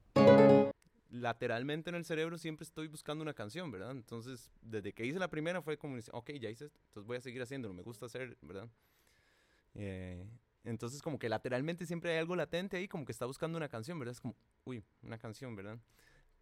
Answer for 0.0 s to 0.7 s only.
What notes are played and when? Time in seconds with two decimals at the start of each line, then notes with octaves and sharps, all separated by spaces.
0.16 C#3 G#3 C#4 C#5
0.27 B4
0.38 A4
0.49 G#4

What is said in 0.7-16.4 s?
lateralmente en el cerebro siempre estoy buscando una canción, ¿verdad? Entonces, desde que hice la primera fue como, ok, ya hice esto, entonces voy a seguir haciéndolo, me gusta hacer, ¿verdad? Eh, entonces, como que lateralmente siempre hay algo latente ahí, como que está buscando una canción, ¿verdad? Es como, uy, una canción, ¿verdad?